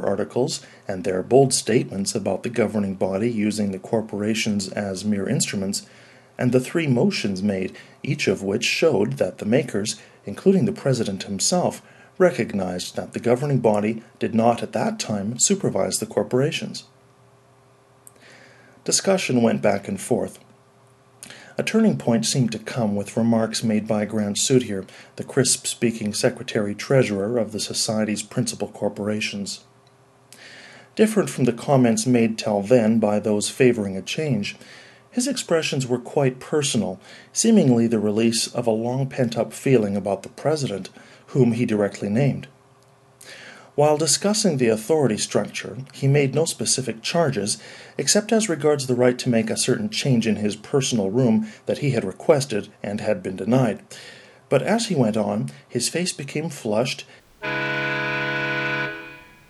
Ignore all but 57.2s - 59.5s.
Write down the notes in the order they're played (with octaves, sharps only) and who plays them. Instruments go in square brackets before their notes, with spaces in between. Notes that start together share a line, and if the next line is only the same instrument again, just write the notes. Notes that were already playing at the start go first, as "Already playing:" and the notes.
[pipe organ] C#3 G#3 D4 E4 B4